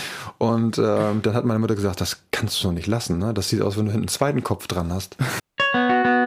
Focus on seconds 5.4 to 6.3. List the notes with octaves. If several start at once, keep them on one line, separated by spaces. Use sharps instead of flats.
C#5
B3
F#4
B3